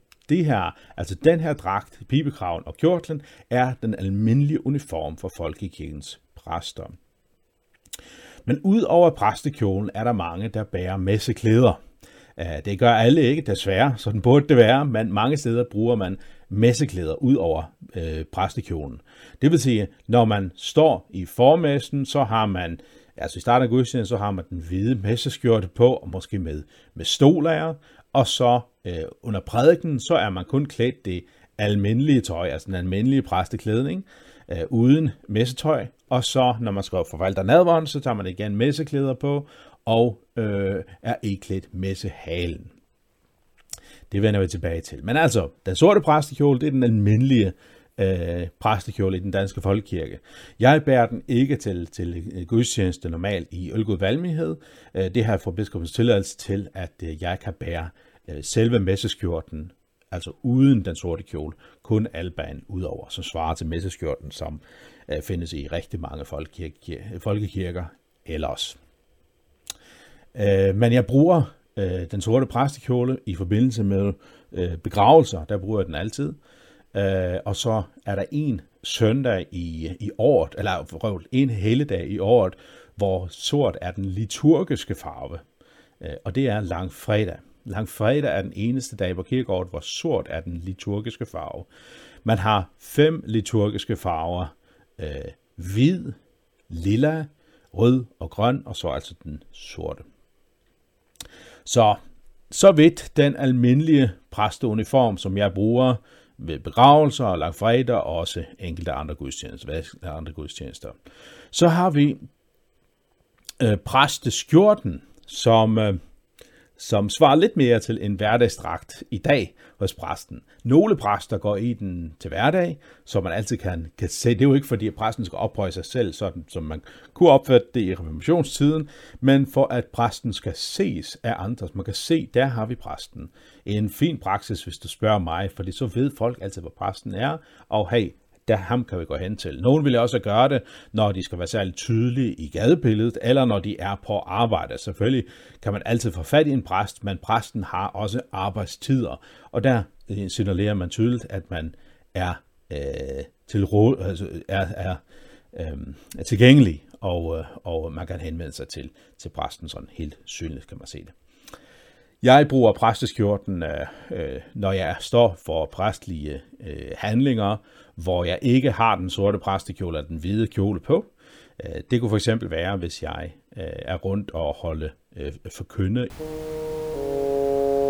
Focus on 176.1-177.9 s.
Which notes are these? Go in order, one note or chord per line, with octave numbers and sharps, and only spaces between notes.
D#3
C#3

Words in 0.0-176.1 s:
det her, altså den her dragt, pibekraven og kjortlen, er den almindelige uniform for folkekirkens præster. Men ud over præstekjolen er der mange, der bærer messeklæder. Det gør alle ikke, desværre, så den burde det være, men mange steder bruger man messeklæder ud over øh, præstekjolen. Det vil sige, når man står i formessen, så har man, altså i starten af gudstjenesten, så har man den hvide messeskjorte på, og måske med, med stolager, og så øh, under prædiken, så er man kun klædt det almindelige tøj, altså den almindelige præsteklædning, øh, uden messetøj, og så når man skal forvalte nadvånd, så tager man igen messeklæder på, og øh, er iklædt messehalen. Det vender vi tilbage til. Men altså, den sorte præstekjole, det er den almindelige øh, præstekjole i den danske folkekirke. Jeg bærer den ikke til, til gudstjeneste normalt i Ølgod Valmighed. Øh, det har jeg fået biskopens tilladelse til, at øh, jeg kan bære øh, selve messeskjorten, altså uden den sorte kjole, kun alban udover, som svarer til messeskjorten, som øh, findes i rigtig mange folkekirke, folkekirker ellers. Øh, men jeg bruger øh, den sorte præstekjole i forbindelse med øh, begravelser, der bruger jeg den altid. Øh, Øh, og så er der en søndag i, i året, eller prøv, en helligdag i året, hvor sort er den liturgiske farve. Øh, og det er langfredag. Langfredag er den eneste dag på kirkeåret, hvor sort er den liturgiske farve. Man har fem liturgiske farver. Øh, hvid, lilla, rød og grøn, og så altså den sorte. Så, så vidt den almindelige præsteuniform, som jeg bruger ved begravelser og langfredag, og også enkelte andre gudstjenester. Andre gudstjenester. Så har vi øh, præsteskjorten, som øh, som svarer lidt mere til en hverdagsdragt i dag hos præsten. Nogle præster går i den til hverdag, så man altid kan, kan se. Det er jo ikke fordi, at præsten skal ophøje sig selv, sådan som man kunne opfatte det i reformationstiden, men for at præsten skal ses af andre. Man kan se, der har vi præsten. En fin praksis, hvis du spørger mig, fordi så ved folk altid, hvor præsten er, og hey, der ham kan vi gå hen til. Nogle vil også gøre det, når de skal være særligt tydelige i gadebilledet, eller når de er på arbejde. Selvfølgelig kan man altid få fat i en præst, men præsten har også arbejdstider, og der øh, signalerer man tydeligt, at man er øh, til altså er, er, øh, er tilgængelig, og, øh, og man kan henvende sig til, til præsten sådan helt synligt, kan man se det. Jeg bruger præsteskjorten, øh, øh når jeg står for præstlige øh, handlinger, hvor jeg ikke har den sorte præstekjole eller den hvide kjole på. Øh, det kunne for eksempel være, hvis jeg øh, er rundt og holde øh, forkynde